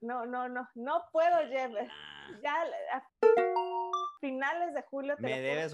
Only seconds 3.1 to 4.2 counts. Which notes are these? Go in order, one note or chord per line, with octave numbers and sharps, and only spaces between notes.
A4 A#4
F#4 F5
A#5
D6